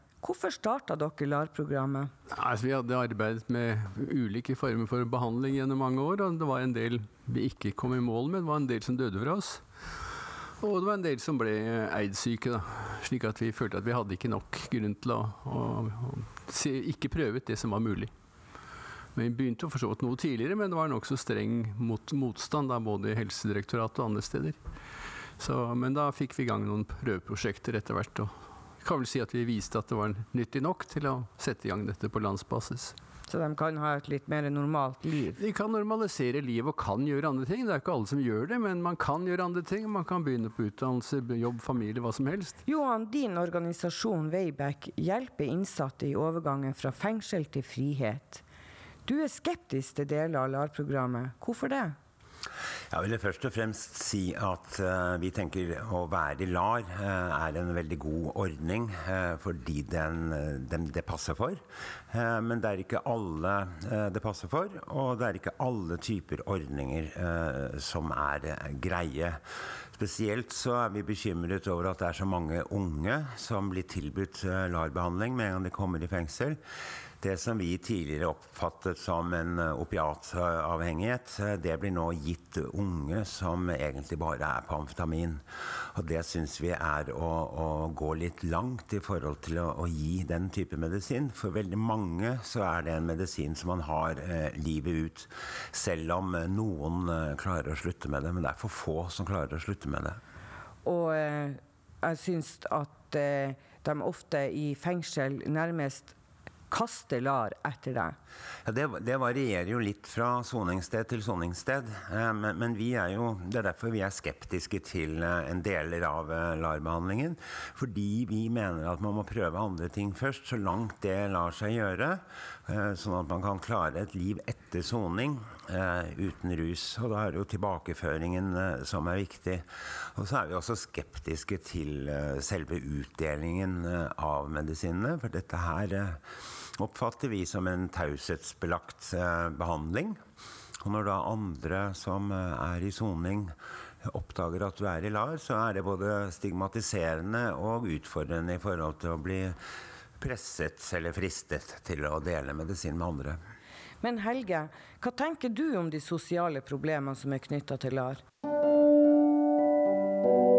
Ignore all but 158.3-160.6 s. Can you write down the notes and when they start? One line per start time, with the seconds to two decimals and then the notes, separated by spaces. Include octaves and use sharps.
158.44 D4
158.63 F5
159.04 F#5
159.58 B5
159.85 G3
160.23 B2